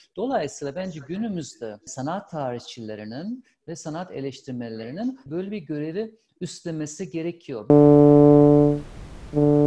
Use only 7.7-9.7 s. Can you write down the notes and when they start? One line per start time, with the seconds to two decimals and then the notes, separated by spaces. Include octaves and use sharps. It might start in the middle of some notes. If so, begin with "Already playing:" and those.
Already playing: D3
9.34 D3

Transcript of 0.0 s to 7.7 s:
Dolayısıyla bence günümüzde sanat tarihçilerinin ve sanat eleştirmenlerinin böyle bir görevi üstlemesi gerekiyor.